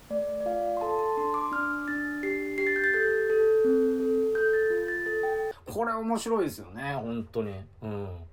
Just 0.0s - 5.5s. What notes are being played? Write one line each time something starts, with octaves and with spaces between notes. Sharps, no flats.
A3 D5
D5
F4 F5
C6
A4 A5
A5
D4 C6
D6
D4 F6
D4 A6
G4 C7
G4 C7
A6
G6
A6
A4 G6
A4
C4
A4
A4 G6
A6
F4
A6
A4 A6
G5